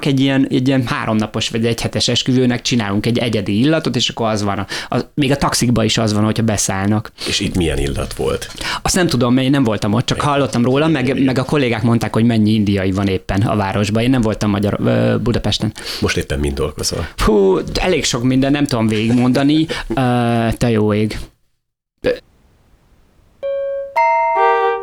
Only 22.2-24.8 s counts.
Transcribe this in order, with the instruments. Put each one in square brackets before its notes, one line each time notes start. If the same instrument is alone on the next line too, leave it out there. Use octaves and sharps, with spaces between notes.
[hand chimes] C#5
E5 A#5 C7
[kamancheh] G4 A#4